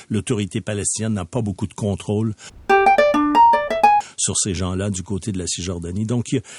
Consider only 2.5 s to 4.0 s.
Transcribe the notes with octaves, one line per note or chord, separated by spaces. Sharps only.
G4
G5
D5
D4
A#5
D5
E5
G#5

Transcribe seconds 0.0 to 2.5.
L'autorité palestinienne n'a pas beaucoup de contrôle